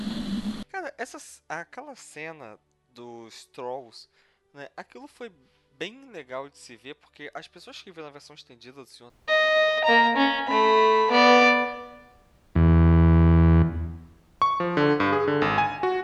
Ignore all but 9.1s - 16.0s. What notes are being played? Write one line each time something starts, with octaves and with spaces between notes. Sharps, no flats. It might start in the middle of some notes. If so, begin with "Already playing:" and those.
D#5
A#3 A#5
C#4
A3 B5
B3 D5
E2
C#6
F3
D3
G2
G#4
D3
G#1
G#5
F#4